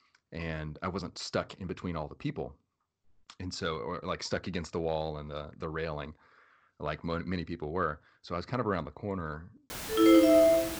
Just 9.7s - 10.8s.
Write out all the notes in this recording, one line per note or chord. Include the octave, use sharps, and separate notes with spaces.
A4
E4
C5
D#4
E5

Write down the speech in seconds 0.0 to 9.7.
and I wasn't stuck in between all the people, and so or like stuck against the wall and the the railing, like mo- many people were. So I was kind of around the corner